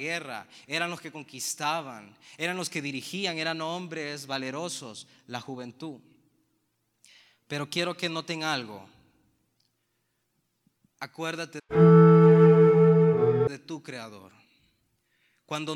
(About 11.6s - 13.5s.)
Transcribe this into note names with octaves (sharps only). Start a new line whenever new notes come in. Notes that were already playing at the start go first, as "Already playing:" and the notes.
E3 A4
E3
B2